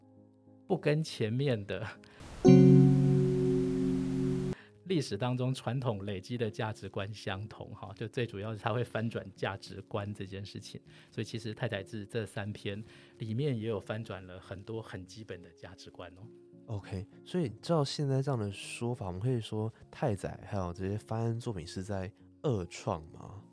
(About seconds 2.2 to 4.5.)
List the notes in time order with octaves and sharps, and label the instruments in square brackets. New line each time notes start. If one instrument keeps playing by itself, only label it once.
[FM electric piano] C#3 F#3 C4 F#4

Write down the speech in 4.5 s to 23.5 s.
历史当中传统累积的价值观相同，哈，就最主要是他会翻转价值观这件事情。所以其实太宰治这三篇里面也有翻转了很多很基本的价值观哦。OK，所以照现在这样的说法，我们可以说太宰还有这些翻案作品是在二创吗？